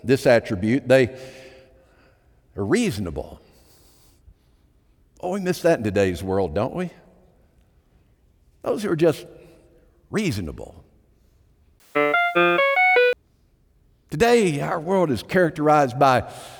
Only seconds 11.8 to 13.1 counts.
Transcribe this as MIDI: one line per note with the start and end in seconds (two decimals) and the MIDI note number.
11.96 12.10 50
12.13 12.29 77
12.36 12.56 53
12.58 12.73 73
12.76 12.96 78
12.96 13.11 71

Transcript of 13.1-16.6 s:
Today, our world is characterized by,